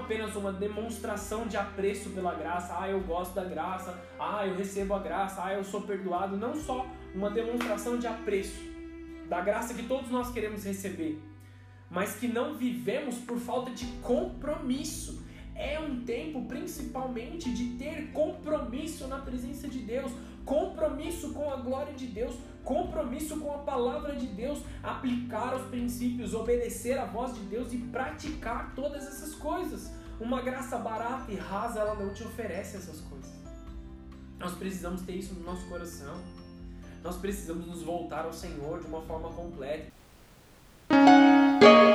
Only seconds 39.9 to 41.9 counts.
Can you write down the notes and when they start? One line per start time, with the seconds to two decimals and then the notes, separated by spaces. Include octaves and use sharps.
40.90 C#4 D#4
41.07 F#5
41.61 A#3 G#4 C#5 D#5